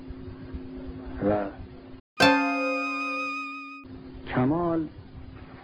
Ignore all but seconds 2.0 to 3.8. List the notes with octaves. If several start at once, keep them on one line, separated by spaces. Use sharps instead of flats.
C#4 C5 F5 G5 A5 C6 D#6 E7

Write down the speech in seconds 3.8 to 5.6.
کمال